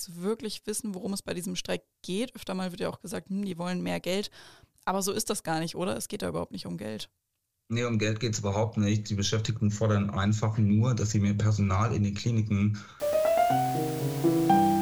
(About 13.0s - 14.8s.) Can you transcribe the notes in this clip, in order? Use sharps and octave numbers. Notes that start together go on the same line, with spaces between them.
D5
D#5
E5
F5
C3 F#5
D#3
C#3
E3
G2 G5